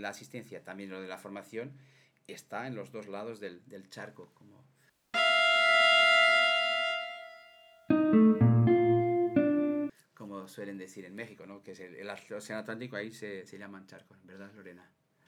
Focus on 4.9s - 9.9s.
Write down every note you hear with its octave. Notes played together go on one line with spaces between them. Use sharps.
E5 F5
D#4
A3
A#2
F4
D4